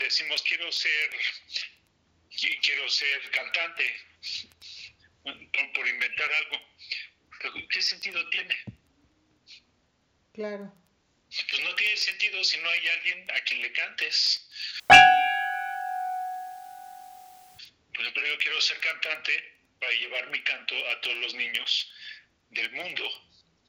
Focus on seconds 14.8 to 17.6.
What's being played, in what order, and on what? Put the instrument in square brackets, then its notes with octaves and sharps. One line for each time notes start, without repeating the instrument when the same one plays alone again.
[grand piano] F#5 G5 G#6 D7 E7 F7